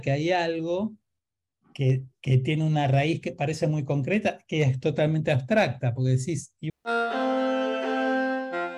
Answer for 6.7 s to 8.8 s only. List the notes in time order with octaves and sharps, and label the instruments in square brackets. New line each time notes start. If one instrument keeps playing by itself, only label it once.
[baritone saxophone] A#3
[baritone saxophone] A3 [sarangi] C4
[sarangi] C4
[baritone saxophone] F3